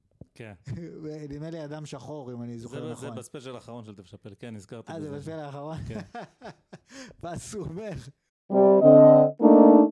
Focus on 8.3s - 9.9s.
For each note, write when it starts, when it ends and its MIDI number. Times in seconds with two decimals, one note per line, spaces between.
8.51 8.78 48
8.51 8.78 55
8.81 9.24 50
8.81 9.24 60
8.81 9.24 75
9.41 9.82 57
9.41 9.82 58
9.41 9.82 62
9.41 9.82 63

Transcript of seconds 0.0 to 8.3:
כן. נדמה לי אדם שחור, אם אני זה, זוכר זה נכון. בספיישל האחרון של דייב שאפל, כן, נזכרתי אה, זה בספיישל האחרון? כן. ואז הוא אומר,